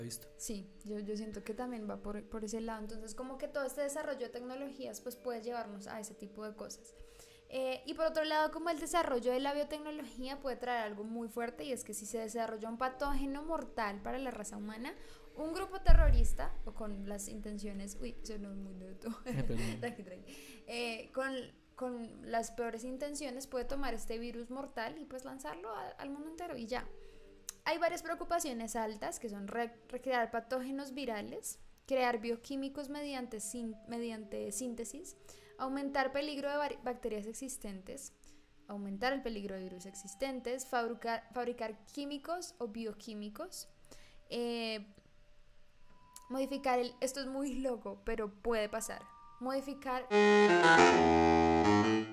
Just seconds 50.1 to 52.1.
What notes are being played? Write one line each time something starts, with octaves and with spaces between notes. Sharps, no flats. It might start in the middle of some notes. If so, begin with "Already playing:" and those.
Already playing: G#3
F3
E3
F2
E2
G#2
A2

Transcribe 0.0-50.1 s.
visto. Sí, yo, yo siento que también va por, por, ese lado. Entonces, como que todo este desarrollo de tecnologías, pues puede llevarnos a ese tipo de cosas. Eh, y por otro lado, como el desarrollo de la biotecnología puede traer algo muy fuerte, y es que si se desarrolla un patógeno mortal para la raza humana, un grupo terrorista, o con las intenciones, uy, es muy neto, eh, con, con, las peores intenciones puede tomar este virus mortal y pues lanzarlo al mundo entero y ya. Hay varias preocupaciones altas que son recrear patógenos virales, crear bioquímicos mediante, mediante síntesis, aumentar peligro de bacterias existentes, aumentar el peligro de virus existentes, fabricar, fabricar químicos o bioquímicos, eh, modificar el, esto es muy loco, pero puede pasar, modificar